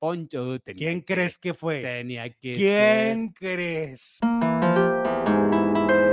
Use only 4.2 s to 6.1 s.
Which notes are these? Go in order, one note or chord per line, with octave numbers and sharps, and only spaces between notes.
A#3
E3
F3
G4
E2
G#2
E4
E4
C5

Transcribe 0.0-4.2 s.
Poncho, tenía ¿Quién que- crees que fue? Tenía que ¿Quién crees?